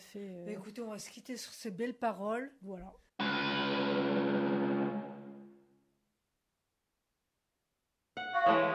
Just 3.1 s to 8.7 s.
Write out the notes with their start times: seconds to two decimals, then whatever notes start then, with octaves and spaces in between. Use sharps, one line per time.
3.20 C#2 B4
8.17 F#5
8.34 F#4 F5
8.46 E3 G#3 A3 G4 C#5